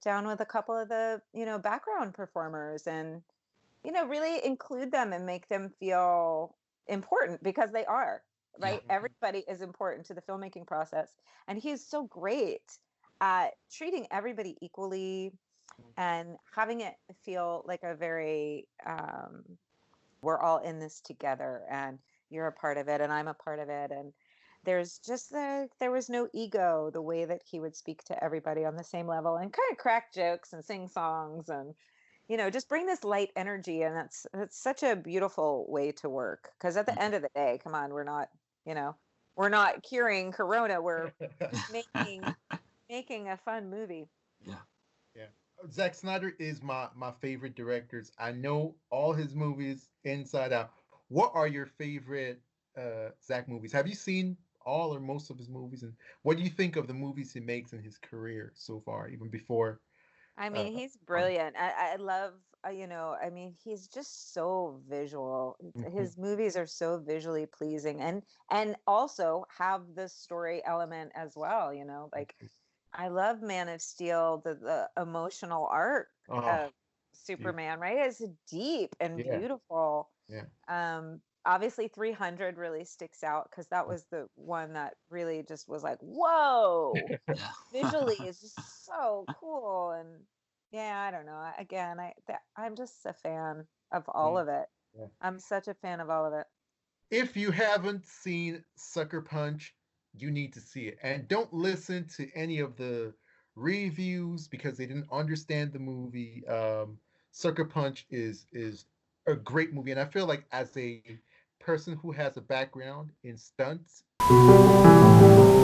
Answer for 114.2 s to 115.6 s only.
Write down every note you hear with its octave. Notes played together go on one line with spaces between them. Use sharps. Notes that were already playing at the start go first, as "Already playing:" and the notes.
Already playing: B5
B2
G3
G3
E3
A2
G3
C3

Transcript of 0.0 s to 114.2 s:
down with a couple of the, you know, background performers and, you know, really include them and make them feel important because they are, right? Yeah. Everybody is important to the filmmaking process. And he's so great at treating everybody equally and having it feel like a very, um, we're all in this together and you're a part of it and I'm a part of it. And there's just the, there was no ego the way that he would speak to everybody on the same level and kind of crack jokes and sing songs and, you know, just bring this light energy. And that's, that's such a beautiful way to work. Cause at the end of the day, come on, we're not, you know, we're not curing Corona. We're making, making a fun movie. Yeah. Yeah. Zack Snyder is my my favorite directors. I know all his movies inside out. What are your favorite uh Zack movies? Have you seen all or most of his movies and what do you think of the movies he makes in his career so far even before I mean, Uh, he's brilliant. I, I love, uh, you know, I mean, he's just so visual. Mhm. His movies are so visually pleasing, and and also have the story element as well. You know, like I love Man of Steel, the the emotional arc Oh, of Superman. Right, it's deep and Yeah. beautiful. Yeah. Um, obviously, 300 really sticks out because that was the one that really just was like, whoa visually is just so cool and yeah i don't know again i that, i'm just a fan of all Yeah. of it Yeah. i'm such a fan of all of it if you haven't seen Sucker Punch, you need to see it. And don't listen to any of the reviews because they didn't understand the movie. Um, Sucker Punch is is a great movie, and I feel like as a person who has a background in stunts,